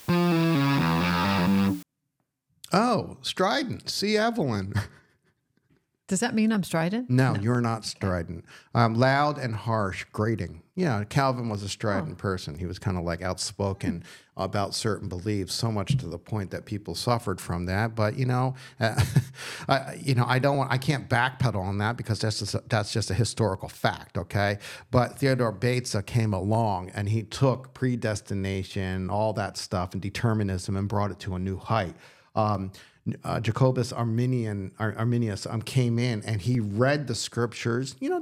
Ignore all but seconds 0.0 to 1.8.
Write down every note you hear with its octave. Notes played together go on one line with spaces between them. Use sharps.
F3
E3
C#3
E2
F2
G2
F2
G2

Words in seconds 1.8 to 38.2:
Oh, strident. See, Evelyn. Does that mean I'm strident? No, you're not strident. Um, loud and harsh, grating. Yeah, Calvin was a strident person. He was kind of like outspoken about certain beliefs, so much to the point that people suffered from that. But you know, uh, I, you know, I don't want, I can't backpedal on that because that's just a, that's just a historical fact. Okay, but Theodore Beza came along and he took predestination, all that stuff, and determinism, and brought it to a new height. Um, uh, Jacobus Arminian Ar- Arminius um, came in and he read the scriptures, you know,